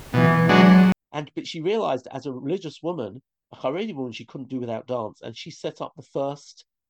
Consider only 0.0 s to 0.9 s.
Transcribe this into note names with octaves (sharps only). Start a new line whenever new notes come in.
B2 E3
F#3 G#3 D4 F#4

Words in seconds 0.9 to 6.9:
And but she realized as a religious woman Haredi woman she couldn't do without dance, and she set up the first